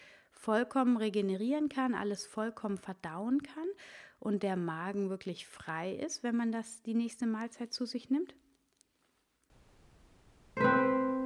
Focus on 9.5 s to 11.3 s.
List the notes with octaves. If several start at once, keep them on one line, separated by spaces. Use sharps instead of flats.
C4 B4 C5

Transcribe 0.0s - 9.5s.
vollkommen regenerieren kann, alles vollkommen verdauen kann und der Magen wirklich frei ist, wenn man das die nächste Mahlzeit zu sich nimmt.